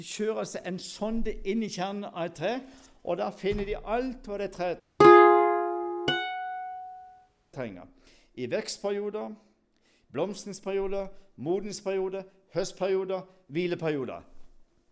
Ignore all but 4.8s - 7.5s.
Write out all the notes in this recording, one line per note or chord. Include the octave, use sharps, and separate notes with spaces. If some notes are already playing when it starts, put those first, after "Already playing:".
F4 G#4
F#5